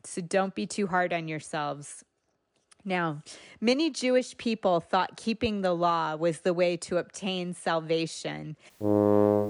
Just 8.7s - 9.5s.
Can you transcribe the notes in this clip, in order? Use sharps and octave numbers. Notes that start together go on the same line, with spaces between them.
G#2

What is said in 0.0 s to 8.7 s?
So don't be too hard on yourselves. Now, many Jewish people thought keeping the law was the way to obtain salvation.